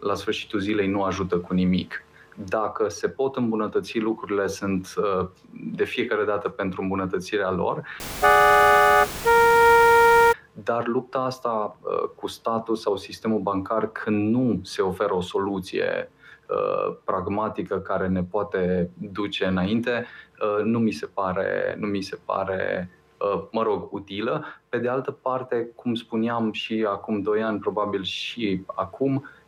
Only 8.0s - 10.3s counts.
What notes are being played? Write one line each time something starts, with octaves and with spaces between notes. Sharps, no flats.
G#4 D5 F#5
A#4